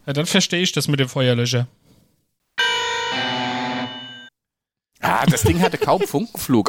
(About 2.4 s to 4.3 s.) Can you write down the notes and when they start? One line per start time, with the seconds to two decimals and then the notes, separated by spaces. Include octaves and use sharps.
2.59 A#4 B4 G6 F#7
3.12 B2 C4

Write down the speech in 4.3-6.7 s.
Ah, das Ding hatte kaum Funkenflug.